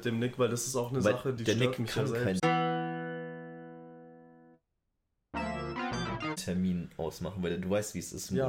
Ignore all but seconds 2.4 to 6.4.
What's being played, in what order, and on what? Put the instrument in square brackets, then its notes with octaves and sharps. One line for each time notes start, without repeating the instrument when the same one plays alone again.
[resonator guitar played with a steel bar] E3 B3
[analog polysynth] D2 F3 A#3 E5 E7
B3 C4 F4
A#1 B2 D6 G6
G1 A#2 E4
D#3 D#4 F5